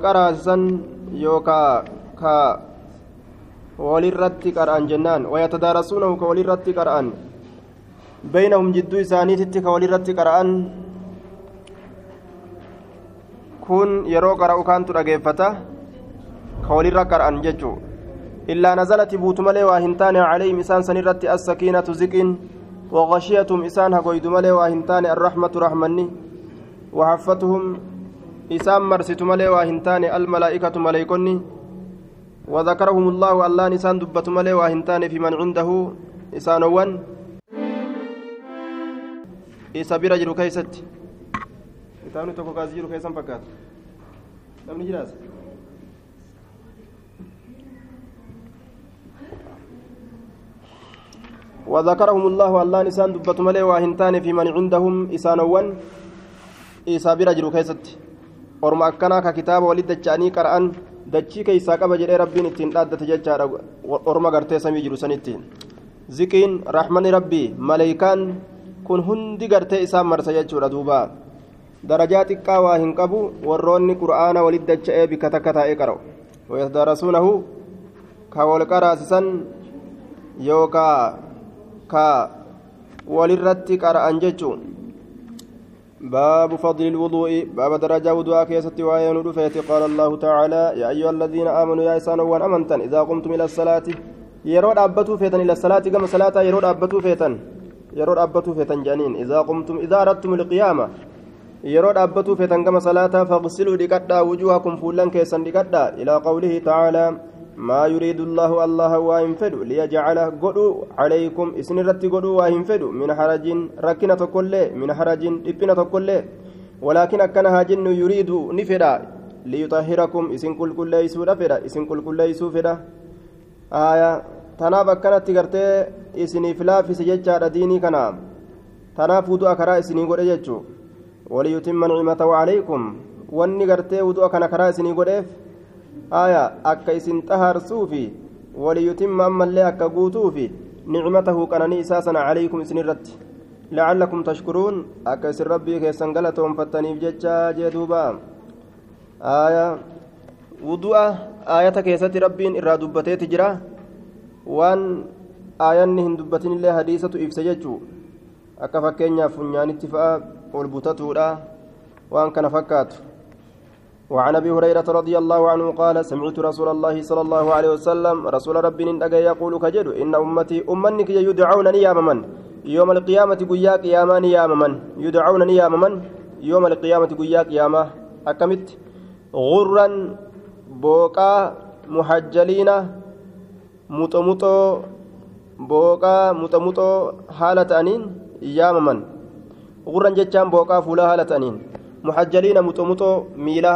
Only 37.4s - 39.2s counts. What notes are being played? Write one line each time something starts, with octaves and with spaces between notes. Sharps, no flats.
A3 B3 C4 D4 B4
A#4
C4 E4